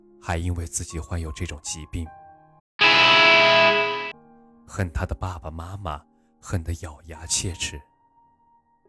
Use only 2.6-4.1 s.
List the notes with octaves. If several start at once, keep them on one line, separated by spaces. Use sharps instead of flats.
G#3 E4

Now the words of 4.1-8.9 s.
恨他的爸爸妈妈，恨得咬牙切齿。